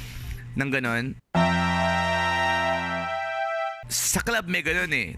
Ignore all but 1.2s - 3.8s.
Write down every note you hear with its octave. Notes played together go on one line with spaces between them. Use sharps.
F2 E5 G5 A#5